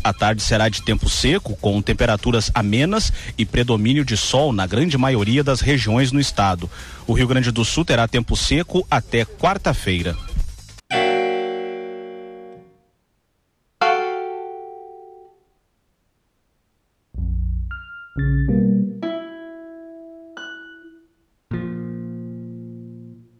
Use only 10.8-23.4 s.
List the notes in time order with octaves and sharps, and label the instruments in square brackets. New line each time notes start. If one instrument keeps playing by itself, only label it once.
[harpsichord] F#3 A#3 D4 E5 F#5 G5
[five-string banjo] F#4 G4 A4 F5 F#5
[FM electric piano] A#1 F2
F6
A#1 C#3 A6
B2 G3 A#3 B3
[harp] E4
F#6
[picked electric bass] A#2 F3